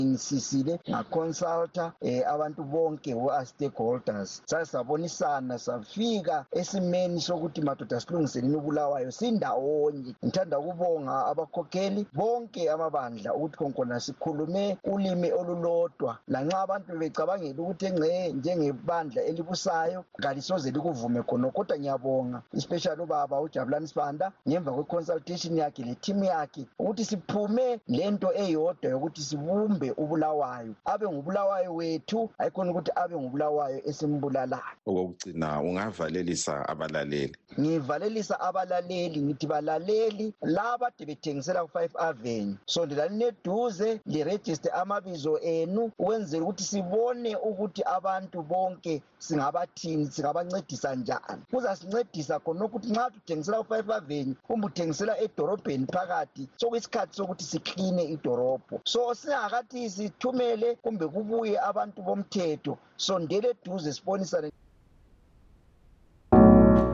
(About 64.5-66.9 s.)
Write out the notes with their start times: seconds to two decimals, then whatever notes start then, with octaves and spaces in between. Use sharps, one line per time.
66.32 B1 A2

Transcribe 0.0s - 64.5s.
ngisisile ngaconsulta um abantu bonke wo-stakeholders sasabonisana safika esimeni sokuthi madoda silungiseleni ubulawayo sindawonye. Ngithanda ukubonga abakhokheli bonke amabandla ukuthi konkona sikhulume ulimi olulodwa. Lanxa abantu bebecabangela ukuthi engce njengebandla elibusayo kalisoze likuvume khona. Kodwa ngiyabonga especially ubaba ujabulani sibanda ngemva kwe-consultation yakhe le-team yakhe ukuthi siphume lento eyodwa yokuthi sibumbe ubulawayo. Abe ngubulawayo wethu ayikhona ukuthi abe ngubulawayo esimbulalayo. Okokugcina ungavalelisa abalaleli? Ngivalelisa abalaleli ngithi balaleli laba de bethengisela ku-five avenue. Sondelani neduze lirejiste amabizo enu ukwenzela ukuthi sibone ukuthi abantu bonke singabathini singabancedisa njani. Kuzasincedisa khona ukuthi nxa tuthengisela ku-five avenue kumbe uthengisela edorobheni phakathi sokuyisikhathi sokuthi sikline idorobho. So singakathi sithumele kumbe kubuye abantu bomthetho. Sondele eduze sibonisane